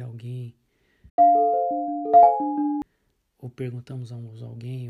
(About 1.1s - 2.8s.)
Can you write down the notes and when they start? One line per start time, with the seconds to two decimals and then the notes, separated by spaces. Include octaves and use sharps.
1.18 D4 F5
1.35 A4
1.53 C5
1.71 D4
1.88 D4
2.05 A4
2.13 F5
2.22 C5 G#5
2.40 D4
2.57 D4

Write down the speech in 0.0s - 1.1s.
alguém,